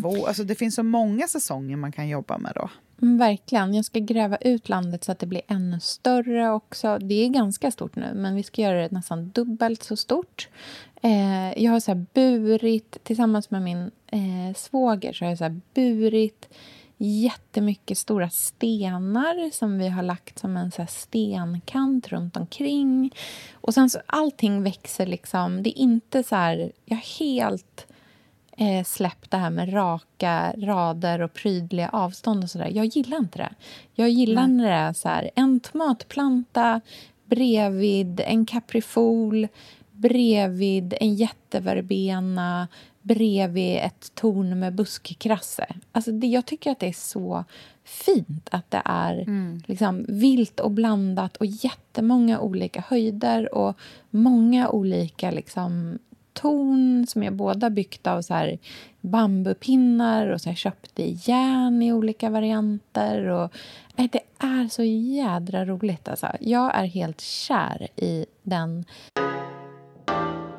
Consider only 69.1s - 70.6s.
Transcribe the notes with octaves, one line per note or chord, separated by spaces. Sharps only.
C#3 F3 G#4 B4
E2 A2 D4 G4 F5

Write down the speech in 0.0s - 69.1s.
vår. Alltså det finns så många säsonger man kan jobba med då. Mm, Verkligen. Jag ska gräva ut landet så att det blir ännu större också. Det är ganska stort nu, men vi ska göra det nästan dubbelt så stort. Eh, jag har så burit, tillsammans med min eh, svåger, så har jag så burit jättemycket stora stenar som vi har lagt som en så stenkant runt omkring. Och sen så allting växer liksom. Det är inte så här... Jag har helt eh, släppt det här med raka rader och prydliga avstånd och sådär. Jag gillar inte det. Jag gillar när det är så här, en tomatplanta bredvid en kaprifol, bredvid en jätteverbena, bredvid ett torn med buskkrasse. Alltså det, jag tycker att det är så fint att det är liksom vilt och blandat och jättemånga olika höjder och många olika liksom torn som jag båda byggt av så här bambupinnar och så jag köpt i järn i olika varianter. Och, nej, det är så jädra roligt. Alltså. Jag är helt kär i den